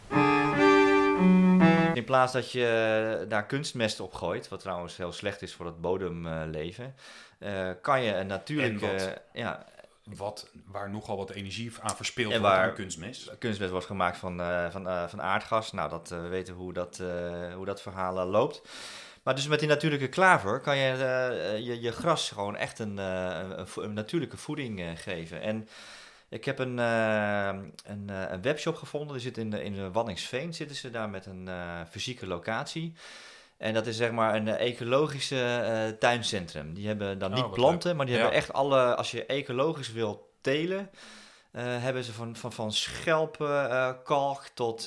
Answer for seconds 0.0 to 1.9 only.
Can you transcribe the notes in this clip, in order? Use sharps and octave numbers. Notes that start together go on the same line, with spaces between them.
D3 G#4
D4 G4
F#3
E3